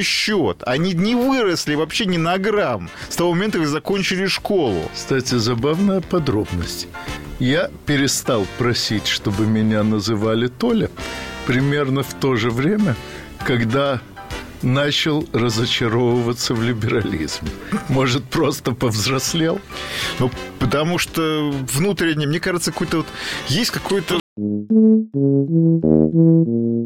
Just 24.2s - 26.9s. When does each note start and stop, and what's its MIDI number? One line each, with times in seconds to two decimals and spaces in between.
24.37 24.58 44
24.70 24.97 57
25.14 25.41 49
25.49 25.75 52
25.83 26.04 39
26.13 26.41 52
26.46 26.83 46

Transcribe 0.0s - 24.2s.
счет. Они не выросли вообще ни на грамм с того момента, как закончили школу. Кстати, забавная подробность. Я перестал просить, чтобы меня называли Толя. Примерно в то же время, когда начал разочаровываться в либерализме. Может, просто повзрослел? Ну, потому что внутренне, мне кажется, какой-то вот есть какое-то Ну,